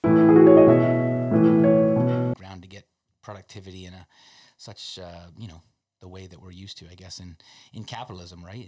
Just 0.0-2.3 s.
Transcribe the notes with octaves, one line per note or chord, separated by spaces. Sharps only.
A2 E3 E4
G#4
F#4
C#5
D#5
B2 E5
A2 E3
C#5
B2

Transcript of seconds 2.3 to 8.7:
ground to get productivity in a such uh, you know the way that we're used to, I guess, in in capitalism, right?